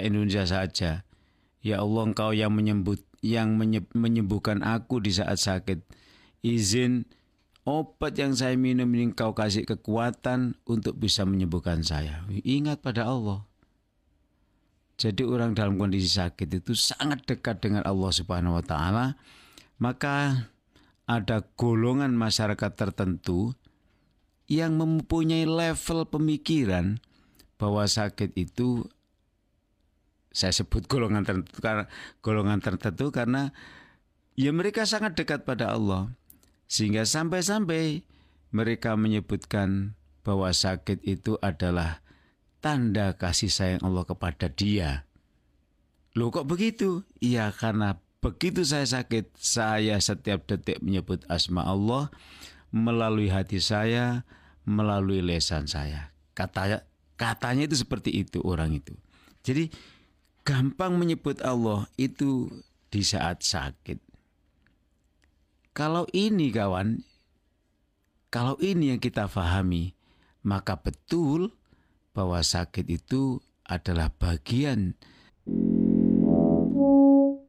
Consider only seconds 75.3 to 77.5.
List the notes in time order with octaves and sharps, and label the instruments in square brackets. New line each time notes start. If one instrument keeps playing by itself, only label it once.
[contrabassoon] F1
[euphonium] E2
C#4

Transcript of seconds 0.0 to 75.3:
Indonesia saja. Ya Allah, Engkau yang menyebut yang menyembuhkan aku di saat sakit izin obat yang saya minum ini kau kasih kekuatan untuk bisa menyembuhkan saya. Ingat pada Allah. Jadi orang dalam kondisi sakit itu sangat dekat dengan Allah Subhanahu wa taala. Maka ada golongan masyarakat tertentu yang mempunyai level pemikiran bahwa sakit itu saya sebut golongan tertentu karena golongan tertentu karena ya mereka sangat dekat pada Allah sehingga sampai-sampai mereka menyebutkan bahwa sakit itu adalah tanda kasih sayang Allah kepada dia. Loh kok begitu? Iya karena begitu saya sakit, saya setiap detik menyebut asma Allah melalui hati saya, melalui lesan saya. Katanya, katanya itu seperti itu orang itu. Jadi gampang menyebut Allah itu di saat sakit. Kalau ini kawan, kalau ini yang kita fahami, maka betul bahwa sakit itu adalah bagian